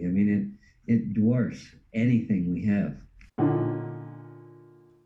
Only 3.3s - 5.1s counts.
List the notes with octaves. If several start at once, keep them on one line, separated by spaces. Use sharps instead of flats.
A#2 D3 C#4 D#4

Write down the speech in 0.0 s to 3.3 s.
I mean, it, it dwarfs anything we have